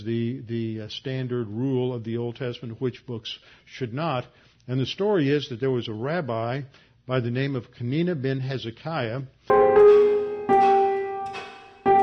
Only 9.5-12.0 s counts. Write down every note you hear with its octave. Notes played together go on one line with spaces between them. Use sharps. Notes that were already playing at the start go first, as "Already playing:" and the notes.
Already playing: G4 G#4 C5
G#4
G4
G4